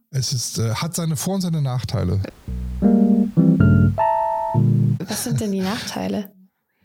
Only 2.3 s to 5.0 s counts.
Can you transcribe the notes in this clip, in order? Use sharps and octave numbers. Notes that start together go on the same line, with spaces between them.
B1
G3 G#3 A#3
E3 F3 G3 C4
A#1 G2 C#3 F#3 A3 F6
E5 A5 A#5
A#2 D3 G3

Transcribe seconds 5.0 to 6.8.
Was sind denn die Nachteile?